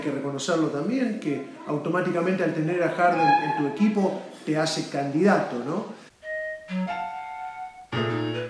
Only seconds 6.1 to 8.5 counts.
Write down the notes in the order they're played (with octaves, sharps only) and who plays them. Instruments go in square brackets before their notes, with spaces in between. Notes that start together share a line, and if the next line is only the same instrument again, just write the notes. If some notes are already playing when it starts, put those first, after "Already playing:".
[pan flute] D#5
F#3
[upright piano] F5 A5 [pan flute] F#5
[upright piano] A#2 A3 [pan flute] G#4
[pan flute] D#4
B4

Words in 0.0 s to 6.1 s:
que reconocerlo también, que automáticamente al tener a Harden en tu equipo te hace candidato, ¿no?